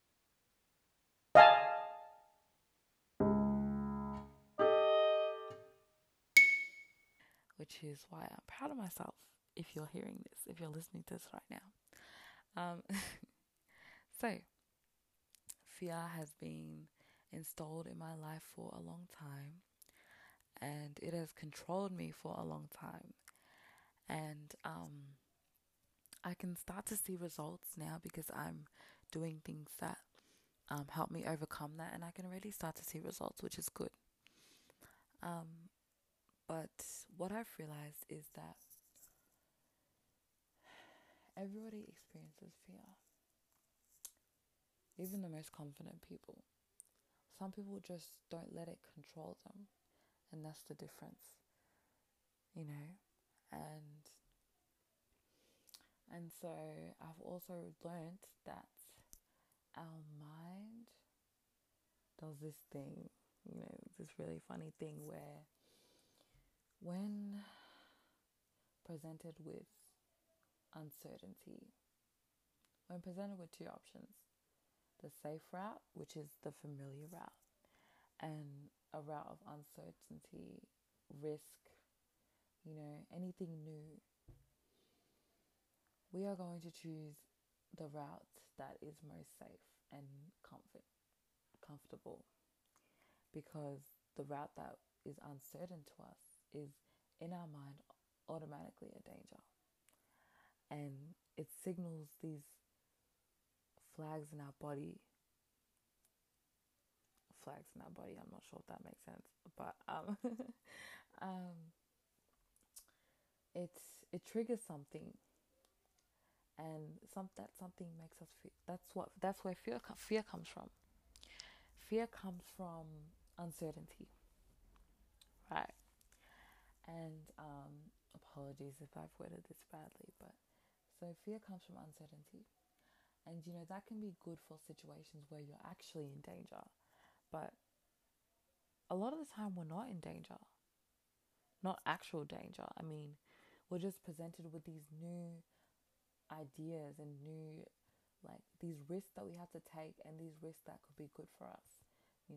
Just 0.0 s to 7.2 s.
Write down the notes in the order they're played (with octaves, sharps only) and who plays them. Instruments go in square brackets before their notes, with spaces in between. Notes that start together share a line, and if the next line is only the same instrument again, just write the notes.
[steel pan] D#5 F5 G#5 A5
[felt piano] C#2
[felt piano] G4 A4 [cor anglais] D#5
[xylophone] C#7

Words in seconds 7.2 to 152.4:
which is why I'm proud of myself if you're hearing this, if you're listening to this right now. Um, so, fear has been installed in my life for a long time and it has controlled me for a long time. And um, I can start to see results now because I'm doing things that um, help me overcome that, and I can really start to see results, which is good. Um, but what I've realized is that everybody experiences fear, even the most confident people. Some people just don't let it control them. And that's the difference you know? And and so I've also learned that our mind does this thing, you know, this really funny thing where when presented with uncertainty, when presented with two options, the safe route, which is the familiar route, and a route of uncertainty, risk, you know, anything new, we are going to choose the route that is most safe and comfort comfortable because the route that is uncertain to us is in our mind automatically a danger and it signals these flags in our body flags in our body. I'm not sure if that makes sense, but um, um, it's it triggers something, and some that something makes us feel. That's what that's where fear fear comes from. Fear comes from uncertainty, right? And um, apologies if I've worded this badly, but so fear comes from uncertainty. And you know, that can be good for situations where you're actually in danger but a lot of the time we're not in danger. Not actual danger. I mean, we're just presented with these new ideas and new like these risks that we have to take and these risks that could be good for us, you